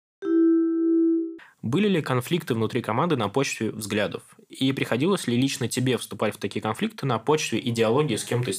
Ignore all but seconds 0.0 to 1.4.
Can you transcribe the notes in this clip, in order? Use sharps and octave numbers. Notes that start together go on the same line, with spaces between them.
E4 G4